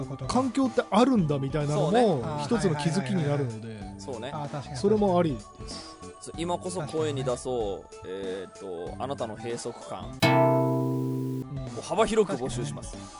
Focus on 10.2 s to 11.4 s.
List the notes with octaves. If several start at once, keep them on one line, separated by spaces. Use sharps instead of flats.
C3 A#3 C4 E4 A4